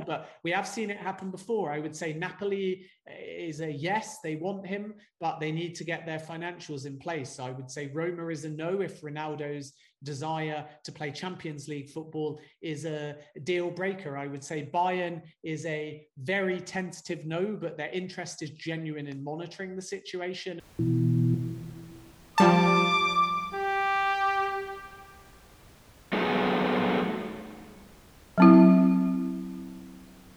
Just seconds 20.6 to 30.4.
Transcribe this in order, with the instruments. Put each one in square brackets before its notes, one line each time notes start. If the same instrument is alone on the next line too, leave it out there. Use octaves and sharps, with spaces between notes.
[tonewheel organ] B2 E3
[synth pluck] F3 G3 A5 [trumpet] D6
[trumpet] G4
[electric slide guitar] F#3 G3 A3 B3 D#4 G#4
[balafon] F#3 C4 E4